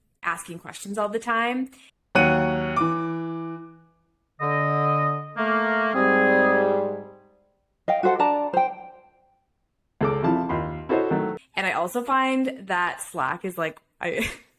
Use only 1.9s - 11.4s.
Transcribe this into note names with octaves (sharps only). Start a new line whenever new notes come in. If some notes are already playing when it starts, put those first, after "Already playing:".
D#2 F#3 C#5 F#5 F#6 D#7
E3 D6
D3 D#5
A3 A#3
G#2 G3 C4 G#4
D#5 F5 G5
F#4 A4 C5 F#5
D4 D5 A5 A#5
C5 G5
C#2 A4 D6
C3 E3 F3 E4 A5
D#2 F4 B5 C6
E4 F#4 A4 C5 C#5 D#5
D#3 F#3 A3